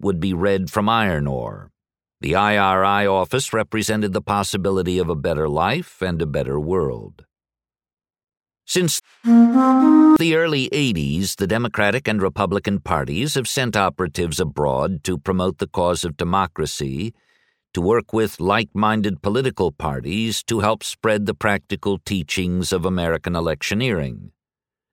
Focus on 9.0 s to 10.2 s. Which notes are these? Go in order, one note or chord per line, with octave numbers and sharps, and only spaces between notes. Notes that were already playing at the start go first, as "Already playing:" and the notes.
A#3
C4
D#4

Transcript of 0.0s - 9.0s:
would be red from iron ore. The IRI office represented the possibility of a better life and a better world. Since